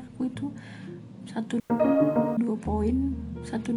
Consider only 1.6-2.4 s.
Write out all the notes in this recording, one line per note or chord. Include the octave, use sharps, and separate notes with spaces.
A#3
C#4 D#5
D3
A#3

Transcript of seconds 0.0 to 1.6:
aku itu satu